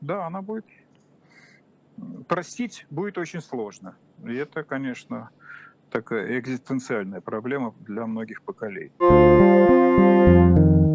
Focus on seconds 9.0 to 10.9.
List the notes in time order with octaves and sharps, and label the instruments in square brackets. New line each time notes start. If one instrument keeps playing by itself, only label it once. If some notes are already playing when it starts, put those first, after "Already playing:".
Already playing: [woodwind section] F3 F4
[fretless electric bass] D2
G3
C4
G3
F2
D#3